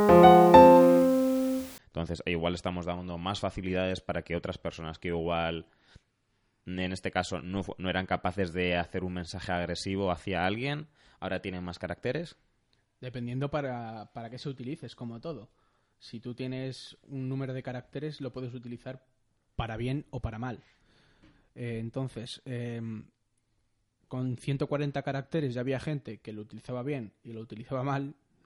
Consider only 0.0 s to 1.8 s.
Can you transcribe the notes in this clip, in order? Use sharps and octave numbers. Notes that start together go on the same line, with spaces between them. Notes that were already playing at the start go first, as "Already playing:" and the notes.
Already playing: G#3
F3
F#5
C4 A5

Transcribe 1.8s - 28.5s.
Entonces, e igual estamos dando más facilidades para que otras personas que igual en este caso no, no eran capaces de hacer un mensaje agresivo hacia alguien, ahora tienen más caracteres. Dependiendo para, para qué se utilice, es como todo. Si tú tienes un número de caracteres, lo puedes utilizar para bien o para mal. Eh, entonces, em, con 140 caracteres ya había gente que lo utilizaba bien y lo utilizaba mal.